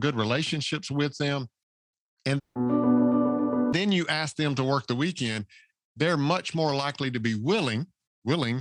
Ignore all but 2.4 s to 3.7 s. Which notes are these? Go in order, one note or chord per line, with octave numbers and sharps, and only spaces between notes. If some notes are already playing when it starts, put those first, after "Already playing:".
B2
D4
B3
D4
D4
B3
D4
B3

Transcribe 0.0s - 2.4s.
good relationships with them, and